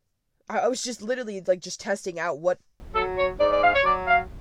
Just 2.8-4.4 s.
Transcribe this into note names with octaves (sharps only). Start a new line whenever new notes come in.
F#3 A4
C#5
G#2 D5
D5
F5
C#5
F#3 D5
F5